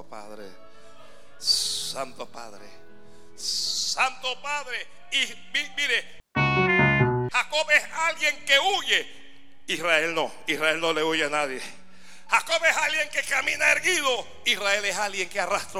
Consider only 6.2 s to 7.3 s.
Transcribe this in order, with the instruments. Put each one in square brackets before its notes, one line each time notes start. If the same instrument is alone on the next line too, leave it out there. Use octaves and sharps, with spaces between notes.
[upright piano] C#2 [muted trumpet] F#4
[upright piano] F#3
[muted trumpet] F4
[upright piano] C#2
B2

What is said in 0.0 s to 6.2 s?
Padre. Santo Padre. Santo Padre. Y mire,